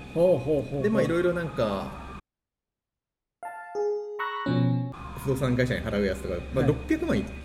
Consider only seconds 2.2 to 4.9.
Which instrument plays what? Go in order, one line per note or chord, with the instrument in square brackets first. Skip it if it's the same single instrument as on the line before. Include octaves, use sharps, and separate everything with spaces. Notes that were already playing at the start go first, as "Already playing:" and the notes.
[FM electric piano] F5 A5
G#4
A#5 B5 C#6 E6 F#6 A#6
B2 F3 C#4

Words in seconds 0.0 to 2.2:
ほうほうほうでまあいろいいろなんか